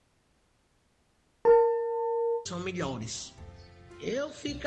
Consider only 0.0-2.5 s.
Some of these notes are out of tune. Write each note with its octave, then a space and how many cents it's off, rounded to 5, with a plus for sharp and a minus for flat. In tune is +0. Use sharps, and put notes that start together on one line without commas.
A#4 +0 A5 +35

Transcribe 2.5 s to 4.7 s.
são melhores. Eu fico